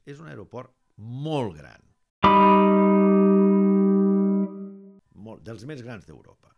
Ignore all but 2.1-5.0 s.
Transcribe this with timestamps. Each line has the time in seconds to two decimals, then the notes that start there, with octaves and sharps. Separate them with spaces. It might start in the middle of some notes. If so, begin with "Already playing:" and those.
2.24 G3 D#4 B5 D6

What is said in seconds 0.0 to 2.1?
És un aeroport molt gran,